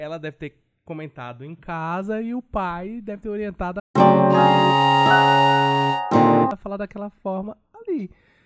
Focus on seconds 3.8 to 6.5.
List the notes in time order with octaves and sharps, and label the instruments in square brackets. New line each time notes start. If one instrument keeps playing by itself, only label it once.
[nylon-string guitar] D2 F#3 D5 [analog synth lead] C#3 [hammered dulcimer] C4 G4
[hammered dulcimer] G#4 F5 [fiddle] A#5
[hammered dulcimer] G#4 C#5 F#5 [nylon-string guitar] E5
[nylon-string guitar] D#2 A#2 D3 [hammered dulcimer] C4